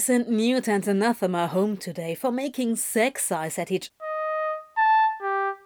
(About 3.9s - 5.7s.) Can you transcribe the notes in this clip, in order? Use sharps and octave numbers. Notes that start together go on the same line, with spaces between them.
D#5
A5
G4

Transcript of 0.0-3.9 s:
sent Newt and Anathema home today for making sex eyes at each